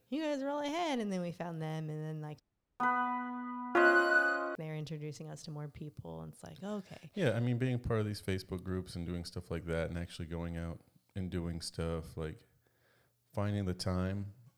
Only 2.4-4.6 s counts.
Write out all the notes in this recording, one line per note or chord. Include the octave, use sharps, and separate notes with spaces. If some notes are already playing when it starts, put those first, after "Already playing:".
B3 B4
C#4 F4 C5 D#5 F#6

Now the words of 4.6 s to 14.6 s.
they're introducing us to more people, and it's like okay, yeah. I mean, being part of these Facebook groups and doing stuff like that, and actually going out and doing stuff like finding the time